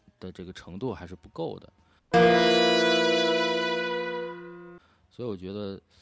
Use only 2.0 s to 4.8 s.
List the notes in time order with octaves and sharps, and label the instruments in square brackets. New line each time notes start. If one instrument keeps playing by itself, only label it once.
[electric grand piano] F3 [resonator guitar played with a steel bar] A#3 [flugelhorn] E4 [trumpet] B4